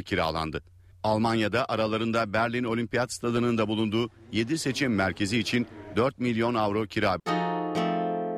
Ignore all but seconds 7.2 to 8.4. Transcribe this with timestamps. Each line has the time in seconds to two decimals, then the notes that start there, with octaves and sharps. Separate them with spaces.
7.26 F3 D#4 F#4 G#4 A4
7.75 F3 A3 C4